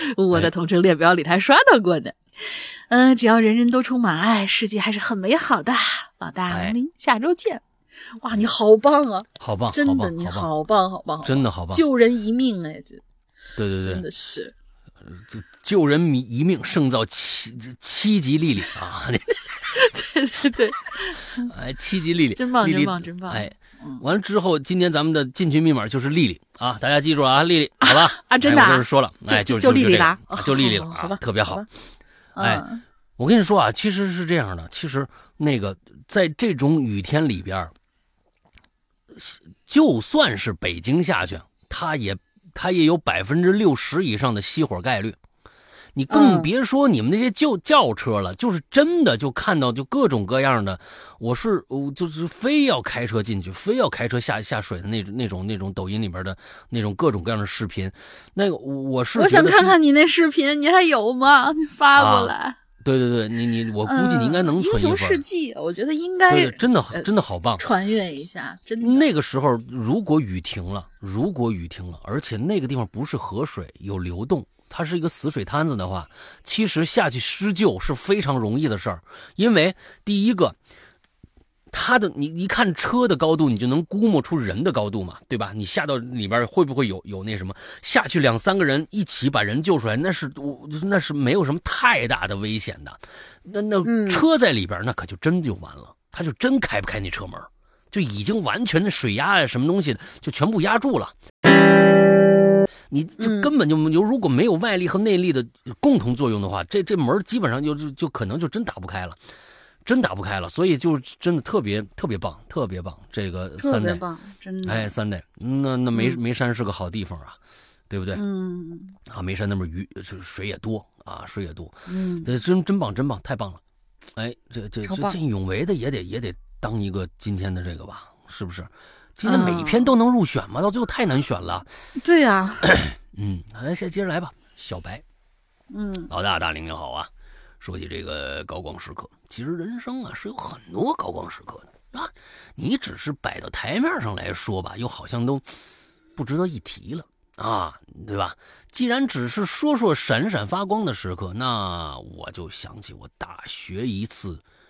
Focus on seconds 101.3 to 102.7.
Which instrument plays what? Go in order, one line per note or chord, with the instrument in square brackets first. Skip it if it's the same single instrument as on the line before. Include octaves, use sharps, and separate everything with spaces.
[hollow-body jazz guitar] E3 G3 C#4